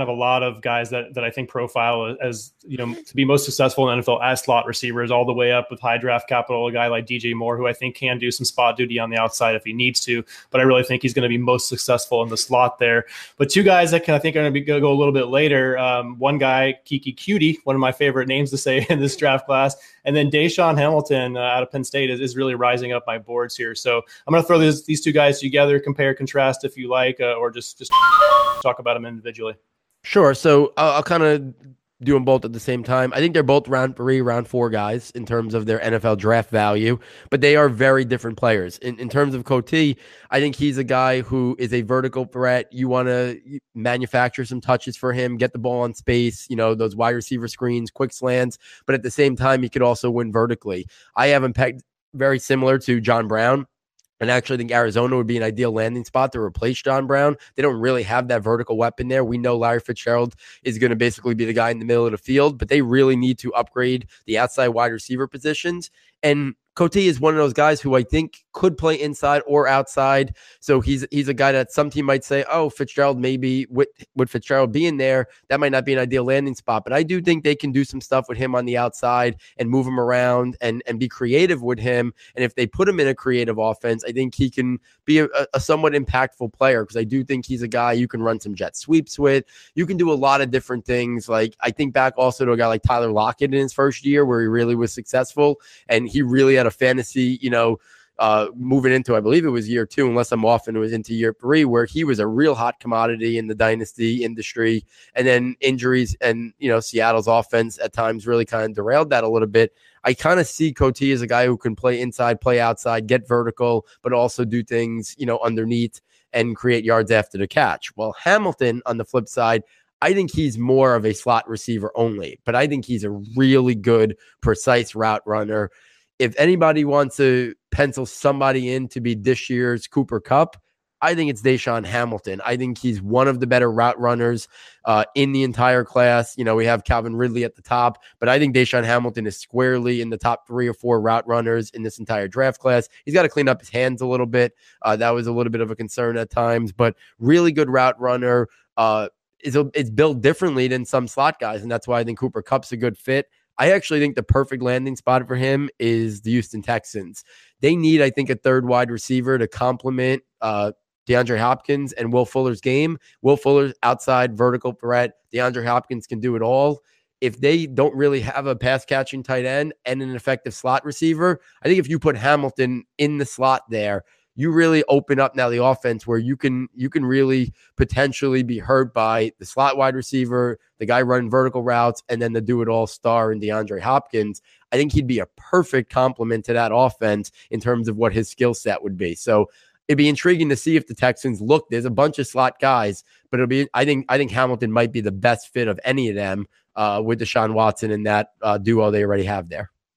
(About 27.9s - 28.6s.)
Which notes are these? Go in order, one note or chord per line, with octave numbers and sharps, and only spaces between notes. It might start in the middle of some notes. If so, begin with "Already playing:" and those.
C6
F6
D#6
D5
C#6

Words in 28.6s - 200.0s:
talk about them individually. Sure. So I'll, I'll kind of do them both at the same time. I think they're both round three, round four guys in terms of their NFL draft value, but they are very different players. In, in terms of Coutee, I think he's a guy who is a vertical threat. You want to manufacture some touches for him, get the ball on space, you know, those wide receiver screens, quick slants, but at the same time, he could also win vertically. I have him pegged very similar to John Brown. And actually, I think Arizona would be an ideal landing spot to replace John Brown. They don't really have that vertical weapon there. We know Larry Fitzgerald is going to basically be the guy in the middle of the field, but they really need to upgrade the outside wide receiver positions. And Coutee is one of those guys who I think could play inside or outside. So he's he's a guy that some team might say, oh, Fitzgerald maybe with with Fitzgerald being there, that might not be an ideal landing spot. But I do think they can do some stuff with him on the outside and move him around and and be creative with him. And if they put him in a creative offense, I think he can be a, a somewhat impactful player because I do think he's a guy you can run some jet sweeps with. You can do a lot of different things. Like I think back also to a guy like Tyler Lockett in his first year where he really was successful and he really had a fantasy, you know, uh, moving into, I believe it was year two, unless I'm off and it was into year three, where he was a real hot commodity in the dynasty industry. And then injuries and, you know, Seattle's offense at times really kind of derailed that a little bit. I kind of see Coutee as a guy who can play inside, play outside, get vertical, but also do things, you know, underneath and create yards after the catch. Well, Hamilton on the flip side, I think he's more of a slot receiver only, but I think he's a really good, precise route runner if anybody wants to pencil somebody in to be this year's Cooper Kupp, I think it's DaeSean Hamilton. I think he's one of the better route runners uh, in the entire class. You know, we have Calvin Ridley at the top, but I think DaeSean Hamilton is squarely in the top three or four route runners in this entire draft class. He's got to clean up his hands a little bit. Uh, that was a little bit of a concern at times, but really good route runner. Uh, it's built differently than some slot guys, and that's why I think Cooper Kupp's a good fit. I actually think the perfect landing spot for him is the Houston Texans. They need, I think, a third wide receiver to complement uh, DeAndre Hopkins and Will Fuller's game. Will Fuller's outside vertical threat. DeAndre Hopkins can do it all. If they don't really have a pass catching tight end and an effective slot receiver, I think if you put Hamilton in the slot there, you really open up now the offense where you can you can really potentially be hurt by the slot wide receiver, the guy running vertical routes, and then the do it all star in DeAndre Hopkins. I think he'd be a perfect complement to that offense in terms of what his skill set would be. So it'd be intriguing to see if the Texans look. There's a bunch of slot guys, but it'll be. I think I think Hamilton might be the best fit of any of them uh, with Deshaun Watson and that uh, duo they already have there.